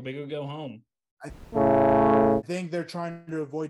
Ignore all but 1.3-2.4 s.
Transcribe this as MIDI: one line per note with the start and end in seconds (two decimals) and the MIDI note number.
1.55 2.41 45
1.55 2.41 49
1.55 2.41 57